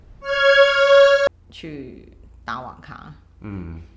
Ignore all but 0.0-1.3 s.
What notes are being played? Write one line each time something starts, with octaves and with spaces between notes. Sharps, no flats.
C#5 F6 G#6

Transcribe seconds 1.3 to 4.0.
去打网咖。嗯，